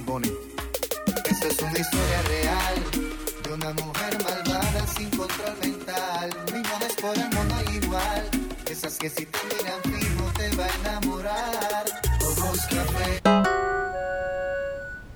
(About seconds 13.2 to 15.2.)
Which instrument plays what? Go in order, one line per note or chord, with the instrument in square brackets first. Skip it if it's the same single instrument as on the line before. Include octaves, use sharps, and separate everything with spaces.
[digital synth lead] G3 [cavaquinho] G#4 [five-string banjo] C5 E5
[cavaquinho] F#4 [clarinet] G4 [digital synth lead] F#6
[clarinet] C#5